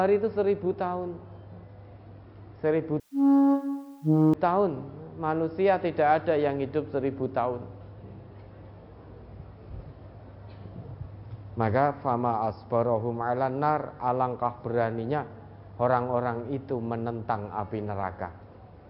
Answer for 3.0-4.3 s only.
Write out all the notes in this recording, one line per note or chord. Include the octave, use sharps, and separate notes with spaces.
C#4
D#3